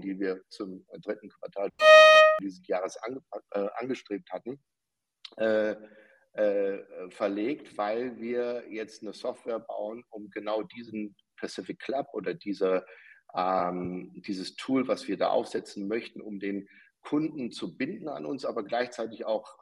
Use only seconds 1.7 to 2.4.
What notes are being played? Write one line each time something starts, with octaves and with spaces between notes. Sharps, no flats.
D#5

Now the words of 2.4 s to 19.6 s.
dieses Jahres ange äh, angestrebt hatten, äh, äh, verlegt, weil wir jetzt eine Software bauen, um genau diesen Pacific Club oder diese, ähm, dieses Tool, was wir da aufsetzen möchten, um den Kunden zu binden an uns, aber gleichzeitig auch,